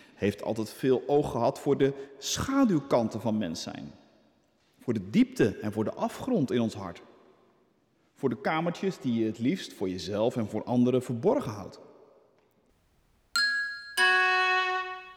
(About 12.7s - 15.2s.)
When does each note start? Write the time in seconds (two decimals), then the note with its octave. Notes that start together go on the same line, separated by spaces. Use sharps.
13.36 F6 G#6
13.97 F#4 B5 G#6 F#7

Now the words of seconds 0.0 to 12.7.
heeft altijd veel oog gehad voor de schaduwkanten van mens zijn. Voor de diepte en voor de afgrond in ons hart. Voor de kamertjes die je het liefst voor jezelf en voor anderen verborgen houdt.